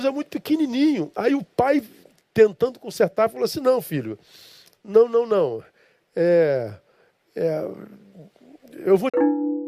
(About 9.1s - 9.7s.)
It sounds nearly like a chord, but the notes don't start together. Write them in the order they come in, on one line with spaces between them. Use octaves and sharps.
B4 E4 D4